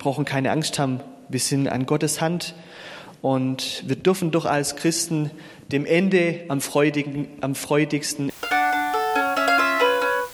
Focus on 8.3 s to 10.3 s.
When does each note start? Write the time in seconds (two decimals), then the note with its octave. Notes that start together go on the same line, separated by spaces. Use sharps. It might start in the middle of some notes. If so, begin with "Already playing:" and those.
8.43 F5
8.51 D4 F#5
8.72 D4
8.93 A4
9.15 C#4
9.36 C#4 E5
9.48 F5
9.58 F4 E5
9.80 C#4 B4
10.01 C#4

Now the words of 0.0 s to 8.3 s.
brauchen keine Angst haben. Wir sind an Gottes Hand und wir dürfen doch als Christen dem Ende am, freudigen, am freudigsten